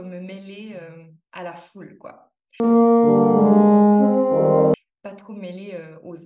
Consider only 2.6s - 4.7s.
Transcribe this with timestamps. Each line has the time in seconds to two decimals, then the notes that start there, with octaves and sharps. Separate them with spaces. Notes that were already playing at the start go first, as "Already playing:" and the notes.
Already playing: A#3
3.02 G2 D3 G3
3.34 G#3
3.99 C4
4.31 F2 D#3 G3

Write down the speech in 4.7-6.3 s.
Pas trop mêler aux